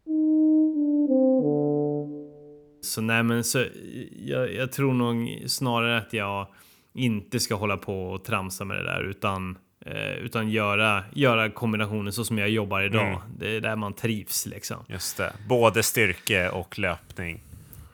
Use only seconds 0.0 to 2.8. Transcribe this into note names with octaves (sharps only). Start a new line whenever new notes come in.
D#4
D4
C4
D3